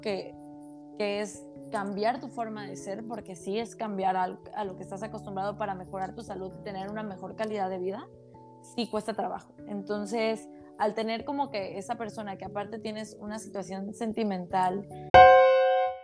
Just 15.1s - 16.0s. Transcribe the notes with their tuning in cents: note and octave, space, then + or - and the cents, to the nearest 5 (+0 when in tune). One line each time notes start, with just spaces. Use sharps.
C5 +5 F#5 +0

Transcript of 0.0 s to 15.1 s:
que, que es cambiar tu forma de ser, porque sí es cambiar a, a, lo que estás acostumbrado para mejorar tu salud y tener una mejor calidad de vida, sí cuesta trabajo. Entonces, al tener como que esa persona que aparte tienes una situación sentimental,